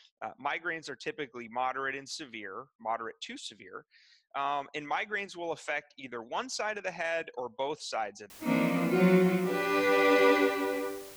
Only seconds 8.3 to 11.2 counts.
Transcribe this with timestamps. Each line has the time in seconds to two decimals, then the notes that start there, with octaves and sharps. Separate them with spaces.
8.43 E3 F3 A#3 C4 D4 D#4
8.89 F3 F#3 F4 F#4
9.44 D4 G4 B4